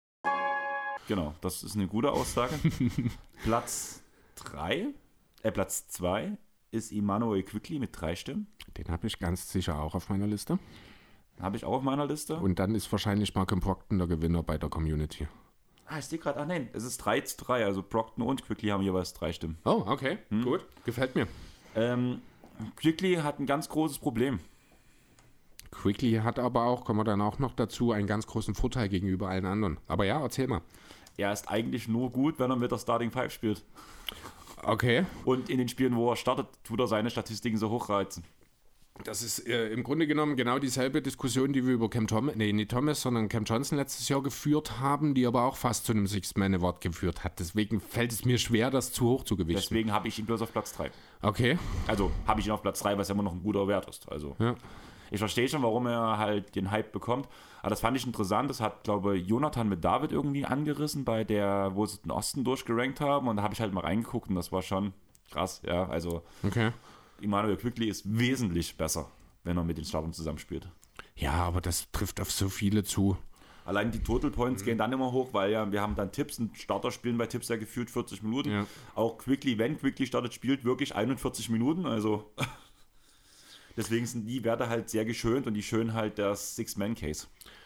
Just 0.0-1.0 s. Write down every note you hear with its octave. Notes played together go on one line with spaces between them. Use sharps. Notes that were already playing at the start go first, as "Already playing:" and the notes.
C#5 G#5 C6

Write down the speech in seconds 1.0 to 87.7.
Genau, das ist eine gute Aussage. Platz 3, äh, Platz 2 ist Immanuel Quickly mit drei Stimmen. Den habe ich ganz sicher auch auf meiner Liste. Habe ich auch auf meiner Liste. Und dann ist wahrscheinlich Malcolm Procton der Gewinner bei der Community. ah, ich sehe gerade, ah nein, es ist 3 zu 3, also Brockton und Quickly haben jeweils drei Stimmen. Oh, okay, gut. Gefällt mir. Ähm, Quickly hat ein ganz großes Problem. Quickly hat aber auch, kommen wir dann auch noch dazu, einen ganz großen Vorteil gegenüber allen anderen. Aber ja, erzähl mal. Er ist eigentlich nur gut, wenn er mit der Starting Five spielt. Okay. Und in den Spielen, wo er startet, tut er seine Statistiken so hochreizen. Das ist äh, im Grunde genommen genau dieselbe Diskussion, die wir über Cam Thomas, nee, nicht Thomas, sondern Cam Johnson letztes Jahr geführt haben, die aber auch fast zu einem Six-Man-Award geführt hat. Deswegen fällt es mir schwer, das zu hoch zu gewichten. Deswegen habe ich ihn bloß auf Platz 3. Okay. Also habe ich ihn auf Platz 3, was ja immer noch ein guter Wert ist. Also Ja. Ich verstehe schon, warum er halt den Hype bekommt. Aber das fand ich interessant. Das hat, glaube ich, Jonathan mit David irgendwie angerissen, bei der, wo sie den Osten durchgerankt haben. Und da habe ich halt mal reingeguckt und das war schon krass. Ja, also Okay. Immanuel Quickly ist wesentlich besser, wenn er mit den Startern zusammenspielt. Ja, aber das trifft auf so viele zu. Allein die Total Points Mhm. gehen dann immer hoch, weil ja, wir haben dann Tipps und Starter spielen bei Tipps ja gefühlt 40 Minuten. Ja. Auch Quickly, wenn Quickly startet, spielt wirklich 41 Minuten. Also deswegen sind die Werte halt sehr geschönt und die Schönheit der Six-Man-Case.